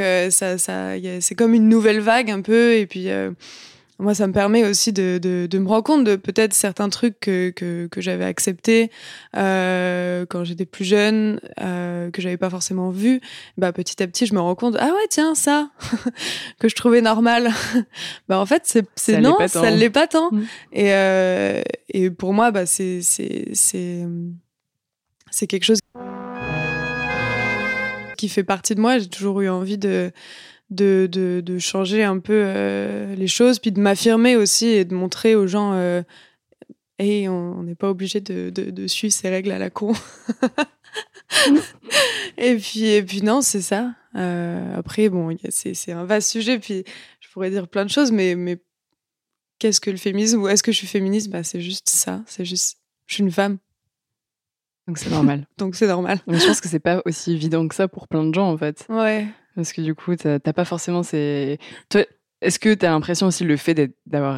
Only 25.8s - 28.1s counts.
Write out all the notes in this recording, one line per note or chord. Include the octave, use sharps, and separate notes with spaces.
G3 B3
C2 D#3 G#5
A#2 G#3 C5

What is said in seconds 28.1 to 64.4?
qui fait partie de moi. J'ai toujours eu envie de, de, de, de changer un peu euh, les choses, puis de m'affirmer aussi et de montrer aux gens, euh, hey, on n'est pas obligé de, de, de suivre ces règles à la con. et puis, et puis non, c'est ça. Euh, après, bon, c'est un vaste sujet, puis je pourrais dire plein de choses, mais, mais qu'est-ce que le féminisme ou est-ce que je suis féministe? Bah, c'est juste ça. C'est juste, je suis une femme, Donc c'est normal. donc c'est normal. Mais je pense que c'est pas aussi évident que ça pour plein de gens en fait. Ouais. Parce que du coup, t'as pas forcément ces. Toi, est-ce que t'as l'impression aussi le fait d'avoir